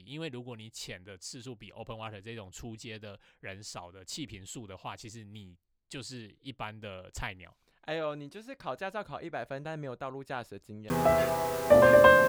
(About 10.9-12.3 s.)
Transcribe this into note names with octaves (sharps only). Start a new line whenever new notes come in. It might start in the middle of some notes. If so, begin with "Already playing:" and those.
Already playing: E2 C3 E3 B3
E5
B2 A3 C4 F4 D5
C5
D5
C5